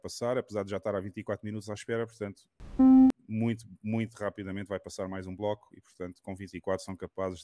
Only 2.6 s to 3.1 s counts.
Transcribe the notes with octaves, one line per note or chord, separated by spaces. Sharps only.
C4